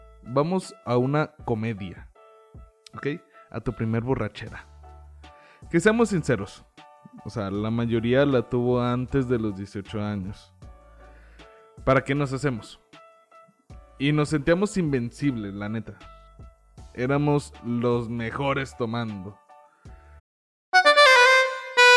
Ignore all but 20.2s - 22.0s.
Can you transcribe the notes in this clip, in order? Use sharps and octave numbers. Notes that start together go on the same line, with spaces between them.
F#5
D5
D5
C5
B4
C5
B4